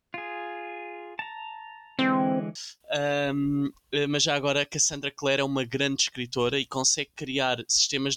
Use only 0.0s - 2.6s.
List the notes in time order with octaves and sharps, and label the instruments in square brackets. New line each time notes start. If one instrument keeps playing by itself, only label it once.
[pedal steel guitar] F4 G#4
A5 A#5
[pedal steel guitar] D3 E3 G#3 [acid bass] C4